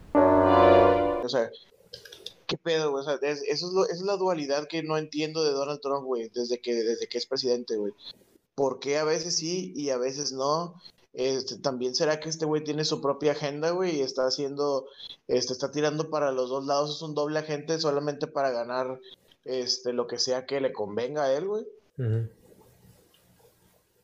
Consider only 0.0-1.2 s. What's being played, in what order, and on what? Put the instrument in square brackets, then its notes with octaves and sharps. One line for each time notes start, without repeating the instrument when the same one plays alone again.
[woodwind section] F#2 [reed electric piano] D4
[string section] F4 B4 D5